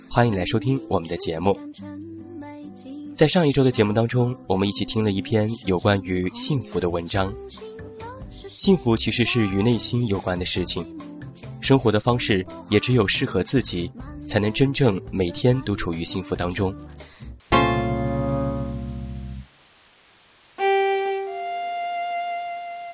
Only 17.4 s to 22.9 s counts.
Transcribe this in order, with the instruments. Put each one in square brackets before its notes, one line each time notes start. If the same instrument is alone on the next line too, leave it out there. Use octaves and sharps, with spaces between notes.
[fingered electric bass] C2 A#2 A#3 [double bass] C#3 [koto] A3 C#4 C5 [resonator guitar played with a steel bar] F4
[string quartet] G4
F5